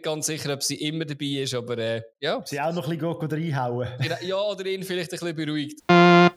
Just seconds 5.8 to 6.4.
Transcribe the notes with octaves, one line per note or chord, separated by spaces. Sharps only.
F3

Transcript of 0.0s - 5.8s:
ganz sicher, ob sie immer dabei ist, aber äh, ja. Sie auch noch ein bisschen reinhauen. Ja, oder ihn vielleicht ein bisschen beruhigt.